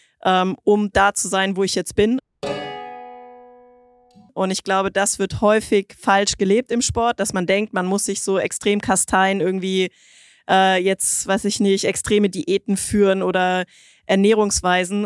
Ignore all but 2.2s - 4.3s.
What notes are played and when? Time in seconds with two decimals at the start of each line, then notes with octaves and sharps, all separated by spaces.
2.43 C#3 B3 D4 G#4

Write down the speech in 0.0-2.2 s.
ähm, um da zu sein, wo ich jetzt bin.